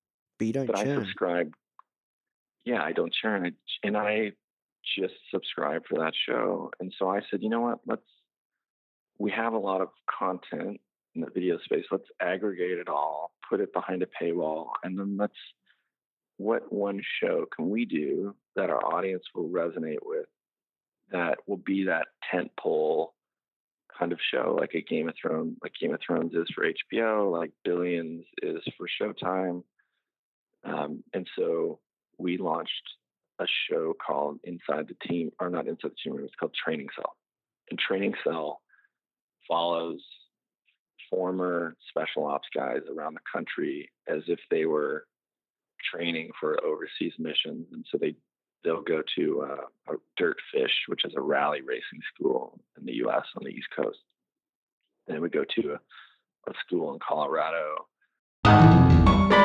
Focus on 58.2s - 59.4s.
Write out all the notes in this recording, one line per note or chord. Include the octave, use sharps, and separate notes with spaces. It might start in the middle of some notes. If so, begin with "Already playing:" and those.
D#2 G#2 F#5 D#6
F#1 A2 E3
F2 C3
G1 E2 D3
G3 C#6
G#3 D5 B5